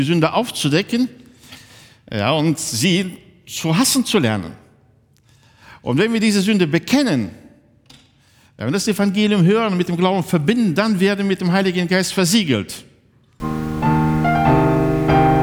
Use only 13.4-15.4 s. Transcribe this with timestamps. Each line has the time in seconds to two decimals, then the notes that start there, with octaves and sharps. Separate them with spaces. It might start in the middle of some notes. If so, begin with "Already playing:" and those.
Already playing: D#2 D#3 C6
13.82 D#2 D#3 A5
14.24 F5
14.35 G5
14.45 C2 C3 D#3 A5
15.08 C2 C3 D#3 G5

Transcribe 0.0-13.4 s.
Sünde aufzudecken. Ja, und sie zu hassen zu lernen. Und wenn wir diese Sünde bekennen, wenn wir das Evangelium hören und mit dem Glauben verbinden, dann werden wir mit dem Heiligen Geist versiegelt.